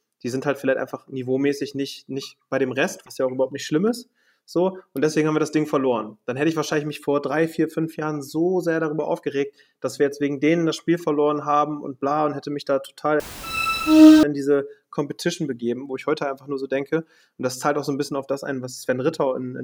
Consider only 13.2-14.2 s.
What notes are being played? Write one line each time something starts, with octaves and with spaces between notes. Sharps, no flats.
E6
D#4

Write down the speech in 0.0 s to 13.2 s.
die sind halt vielleicht einfach niveaumäßig nicht, nicht bei dem Rest, was ja auch überhaupt nicht schlimm ist. So, und deswegen haben wir das Ding verloren. Dann hätte ich wahrscheinlich mich vor drei, vier, fünf Jahren so sehr darüber aufgeregt, dass wir jetzt wegen denen das Spiel verloren haben und bla und hätte mich da total